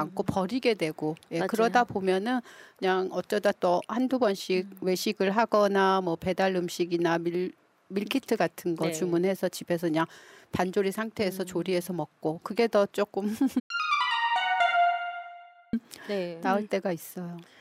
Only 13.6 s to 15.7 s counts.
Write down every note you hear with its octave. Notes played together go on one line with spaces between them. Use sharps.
F6
D#6
D6
B5
A#5
F#5
F5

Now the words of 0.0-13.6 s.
않고 버리게 되고 예, 그러다 보면은 그냥 어쩌다 또 한두 번씩 음. 외식을 하거나 뭐 배달 음식이나 밀 밀키트 같은 거 네. 주문해서 집에서 그냥 반조리 상태에서 음. 조리해서 먹고 그게 더 조금